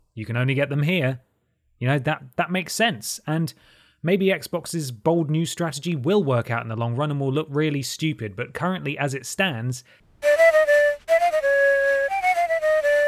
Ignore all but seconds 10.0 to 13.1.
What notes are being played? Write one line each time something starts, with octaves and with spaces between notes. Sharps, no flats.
D5
E5
D#5
D5
E5
F5
D#5
C#5
G5
F#5
F5
E5
D#5
D5